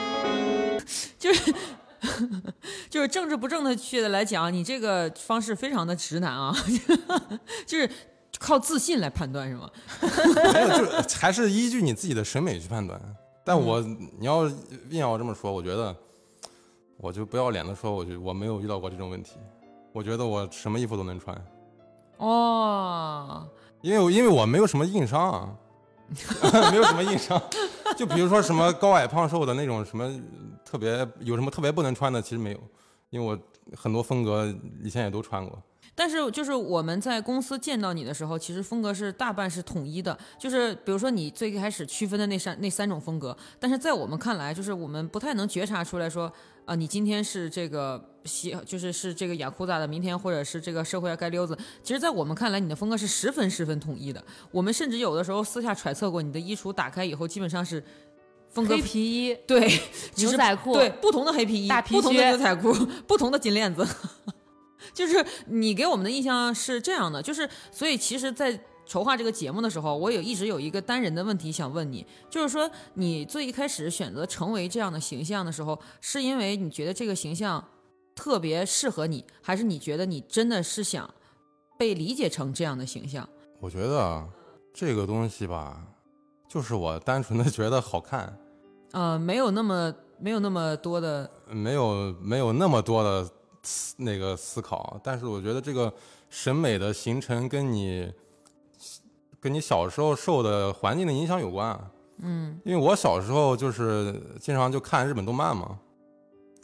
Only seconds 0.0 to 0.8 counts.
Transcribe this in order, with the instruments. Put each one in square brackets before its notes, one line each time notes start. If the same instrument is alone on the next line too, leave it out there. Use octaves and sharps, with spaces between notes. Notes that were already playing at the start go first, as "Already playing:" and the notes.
Already playing: [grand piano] A3 C4 [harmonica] G#4
[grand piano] C#4
[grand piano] G#3 C4 [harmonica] F#4
[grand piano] A3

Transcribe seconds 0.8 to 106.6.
就是。就是政治不正确的来讲，你这个方式非常的直男啊，就是靠自信来判断是吗？没有，就是还是依据你自己的审美去判断。但我你要硬要这么说，我觉得我就不要脸的说，我就我没有遇到过这种问题。我觉得我什么衣服都能穿。哦，因为因为我没有什么硬伤啊。没有什么硬伤，就比如说什么高矮胖瘦的那种，什么特别有什么特别不能穿的，其实没有，因为我很多风格以前也都穿过。但是就是我们在公司见到你的时候，其实风格是大半是统一的。就是比如说你最开始区分的那三那三种风格，但是在我们看来，就是我们不太能觉察出来说，啊，你今天是这个西，就是是这个雅库扎的，明天或者是这个社会街溜子。其实，在我们看来，你的风格是十分十分统一的。我们甚至有的时候私下揣测过，你的衣橱打开以后，基本上是风格黑皮衣，对牛仔裤，对不同的黑皮衣，大皮不同的牛仔裤，不同的金链子。就是你给我们的印象是这样的，就是所以其实，在筹划这个节目的时候，我有一直有一个单人的问题想问你，就是说你最一开始选择成为这样的形象的时候，是因为你觉得这个形象特别适合你，还是你觉得你真的是想被理解成这样的形象？我觉得啊这个东西吧，就是我单纯的觉得好看，呃，没有那么没有那么多的，没有没有那么多的思那个思考，但是我觉得这个审美的形成跟你跟你小时候受的环境的影响有关。嗯，因为我小时候就是经常就看日本动漫嘛，